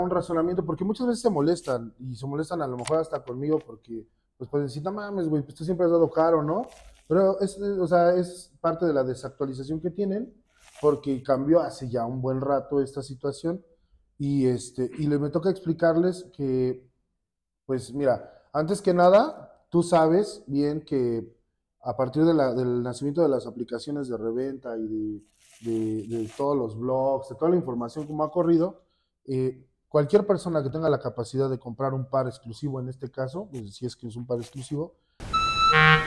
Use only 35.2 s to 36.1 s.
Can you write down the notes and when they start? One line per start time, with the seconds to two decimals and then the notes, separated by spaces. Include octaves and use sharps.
35.33 E6
35.72 D#3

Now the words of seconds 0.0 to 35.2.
un razonamiento porque muchas veces se molestan y se molestan a lo mejor hasta conmigo porque pues pueden decir, no mames, güey, pues tú siempre has dado caro, ¿no? Pero es, o sea, es parte de la desactualización que tienen porque cambió hace ya un buen rato esta situación Y, este, y me toca explicarles que, pues mira, antes que nada, tú sabes bien que a partir de la- del nacimiento de las aplicaciones de reventa y de, de- de todos los blogs, de toda la información como ha corrido, eh, cualquier persona que tenga la capacidad de comprar un par exclusivo en este caso, pues, si es que es un par exclusivo,